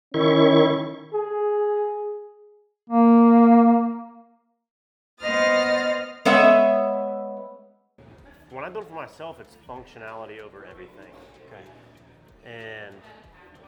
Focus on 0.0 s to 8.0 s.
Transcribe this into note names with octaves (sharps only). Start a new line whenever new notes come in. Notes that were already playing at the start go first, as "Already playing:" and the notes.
D#3 C#4 E4 C#6
G#4
A#3
B3 C5 D#5 D#6 F6 A6
G#3 B3 C#5 E5 F#5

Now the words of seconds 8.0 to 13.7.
When I build for myself, it's functionality over everything. Okay. And